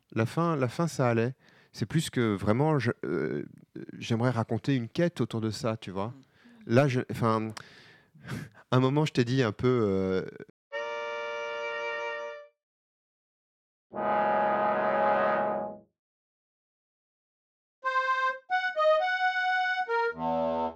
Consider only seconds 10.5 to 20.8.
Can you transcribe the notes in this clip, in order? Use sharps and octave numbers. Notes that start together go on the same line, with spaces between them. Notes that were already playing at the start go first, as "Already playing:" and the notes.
A#4 D5
A#1 E2 A2 C#3 F#3 G#3
C5
F#5
D#5
F#5
A#4
E2